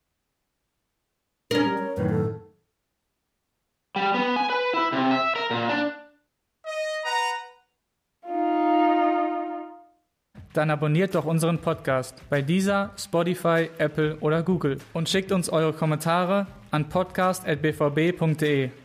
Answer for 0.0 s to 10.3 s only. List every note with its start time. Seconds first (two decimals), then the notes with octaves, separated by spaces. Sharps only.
1.51 C#4 D4 A#4
1.64 G3
1.78 C#5
1.97 F#2 A2 D#3 B4
2.10 A4
3.96 G3
4.14 B3
4.36 G#5
4.50 B4
4.74 E4
4.93 C3
5.11 E5
5.36 A#4
5.51 A#2
5.69 D4
6.66 D#5
7.04 B4 F#5 A#5
8.27 D#4 F4